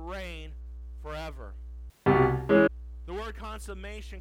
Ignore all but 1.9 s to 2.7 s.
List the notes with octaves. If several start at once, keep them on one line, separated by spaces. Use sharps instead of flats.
C2 B2 G3
E3 G#3 C#4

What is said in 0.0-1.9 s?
reign forever.